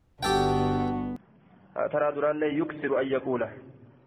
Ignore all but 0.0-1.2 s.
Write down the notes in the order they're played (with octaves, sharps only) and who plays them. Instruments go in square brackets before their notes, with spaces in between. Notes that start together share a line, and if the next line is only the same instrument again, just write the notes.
[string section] G1 B3 [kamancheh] D4 F#4 [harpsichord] G4 A4 G5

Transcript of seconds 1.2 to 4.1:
ترى دران يكثر أن يقول